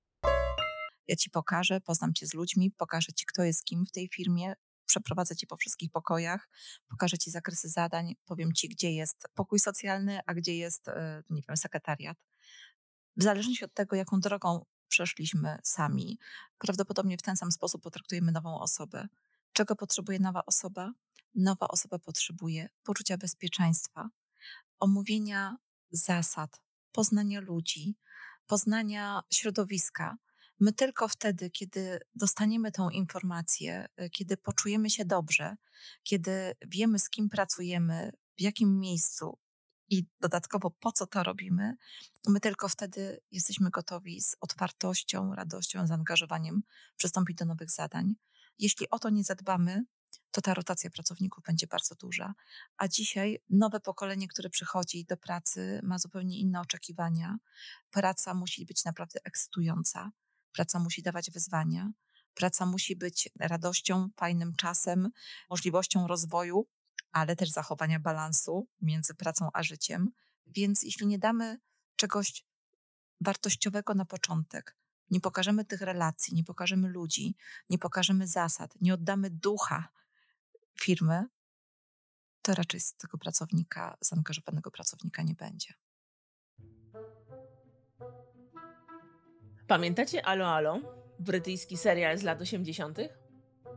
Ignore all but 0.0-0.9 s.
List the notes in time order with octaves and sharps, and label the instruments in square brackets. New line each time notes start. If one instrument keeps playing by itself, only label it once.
[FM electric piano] B1 D5 C6 [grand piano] C#5 E5
[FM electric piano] D#5 E6 C7 [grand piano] F7